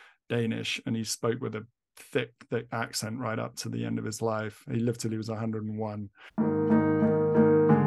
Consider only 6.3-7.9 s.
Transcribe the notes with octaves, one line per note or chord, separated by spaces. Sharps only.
G#2 D#3 A#3 D#4
G#2 D#3 A#3 D#4
G#2 D#3 A#3 D#4
G#2 D#3 A#3 D#4
D3 G#3